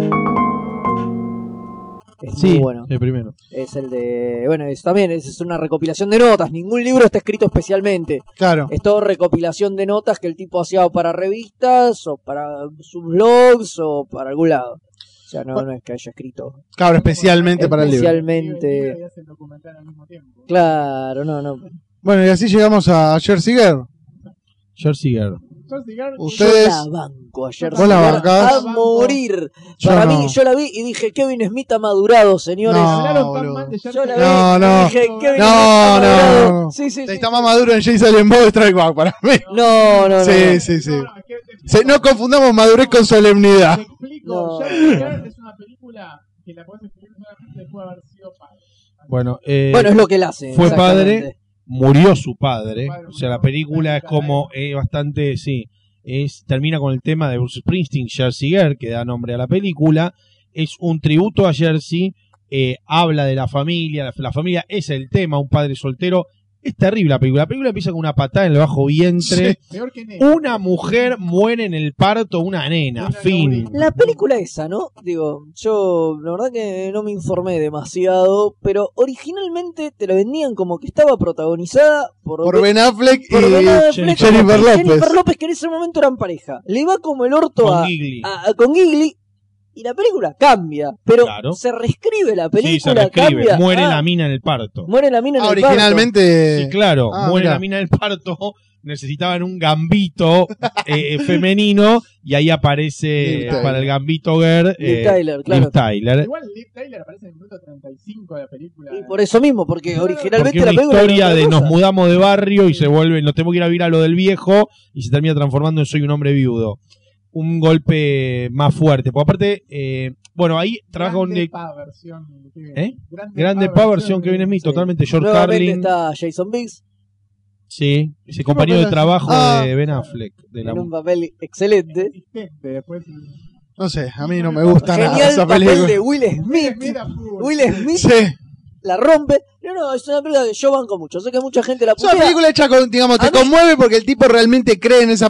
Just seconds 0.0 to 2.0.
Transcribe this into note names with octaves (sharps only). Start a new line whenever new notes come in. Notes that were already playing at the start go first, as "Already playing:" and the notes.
Already playing: D#3 G#3
C#6
C#6
C6
A#2 F#3 A#3 C6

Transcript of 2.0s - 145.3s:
Es Sí, muy bueno. el primero. Es el de. Bueno, es, también es, es una recopilación de notas. Ningún libro está escrito especialmente. Claro. Es todo recopilación de notas que el tipo hacía para revistas, o para sus blogs, o para algún lado. O sea, no, no es que haya escrito. Claro, especialmente para el libro. Especialmente. Y hace el documental al mismo tiempo. Claro, no, no. Bueno, y así llegamos a Jersey Girl. Jersey Girl. Ustedes- Yo la banco ayer. ¿Vos la bancás? A morir. Yo Para no. mí, yo la vi y dije, Kevin Smith ha madurado, señores. No, boludo. de Yo la vi No, no. y dije, Kevin No, Smith ha no, madurado. no. Sí, sí, sí. Está más maduro en Jason Bob Strike Back para mí. No, no, no. Sí, no. sí, sí. No, confundamos madurez con solemnidad. Te explico. No. Jersey Girl es una película que la puedes escribir solamente después de haber sido padre. Bueno, eh, Bueno, es lo que él hace. fue padre, murió su padre. O sea, la película es como eh, bastante, sí, es termina con el tema de Bruce Springsteen, Jersey Girl, que da nombre a la película. Es un tributo a Jersey, eh, habla de la familia, la, la familia es el tema, un padre soltero. Es terrible la película. La película empieza con una patada en el bajo vientre. Peor que Nemo. Una mujer muere en el parto, una nena, Una fin. La película esa, ¿no? Digo, yo la verdad que no me informé demasiado, pero originalmente te la vendían como que estaba protagonizada por, Por Ben Affleck y Ben Affleck, Jennifer López. Jennifer López, que en ese momento eran pareja. Le va como el orto Con a, Gigli. a- a- con Gigli y la película cambia, pero Claro. se reescribe la película, Sí, se reescribe. cambia. Muere Ah, la mina en el parto. Muere la mina en Ah, el parto. originalmente. Sí, claro, Ah, muere la mina del parto, necesitaban un gambito eh, femenino y ahí aparece Tyler. para el gambito girl Liv eh, Tyler, claro. Liv Tyler. Igual Liv Tyler aparece en el minuto 35 de la película. Y por eso mismo, porque originalmente Porque la una película era historia de cosa. nos mudamos de barrio y se vuelve, nos tenemos que ir a vivir a lo del viejo y se termina transformando en soy un hombre viudo. Un golpe más fuerte. Porque aparte, eh, bueno, ahí trabaja con Grande pa versión ¿Eh? Grande, grande pa versión Kevin Smith, Sí. totalmente George Carlin. está Jason Biggs Sí, ese compañero de trabajo? Ah. de Ben Affleck. De la, en un papel excelente. Después. No sé, a mí no me gusta nada esa papel película. de Will Smith. Will Smith Sí. La rompe. No, no, es una película que yo banco mucho. Sé que mucha gente la Es una putea. película hecha con, digamos, te A mí- conmueve porque el tipo realmente cree en esa